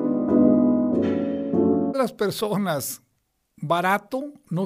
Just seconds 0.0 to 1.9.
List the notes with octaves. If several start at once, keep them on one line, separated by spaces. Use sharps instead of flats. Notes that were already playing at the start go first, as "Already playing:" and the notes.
Already playing: D#3 G#3 B3 D4 F4
D#3 G#3 B3 D4 F4
F3 A3 C#4 F#4
F3 A3 C#4 F#4